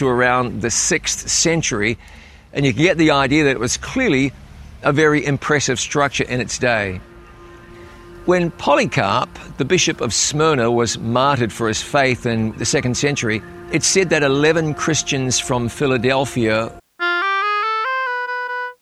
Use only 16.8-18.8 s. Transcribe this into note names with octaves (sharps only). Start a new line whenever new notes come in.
F4
G4
G#4
A4
C5
B4
B4
B4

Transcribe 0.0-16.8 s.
to around the 6th century And you get the idea that it was clearly a very impressive structure in its day. When Polycarp, the bishop of Smyrna, was martyred for his faith in the second century, it's said that 11 Christians from Philadelphia